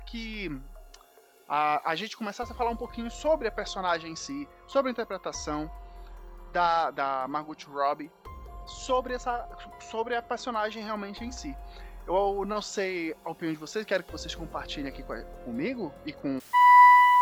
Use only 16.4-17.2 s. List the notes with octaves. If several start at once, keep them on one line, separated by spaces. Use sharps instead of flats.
B5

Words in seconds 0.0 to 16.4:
que a, a gente começasse a falar um pouquinho sobre a personagem em si, sobre a interpretação da, da Margot Robbie, sobre, essa, sobre a personagem realmente em si. Eu não sei a opinião de vocês, quero que vocês compartilhem aqui comigo e com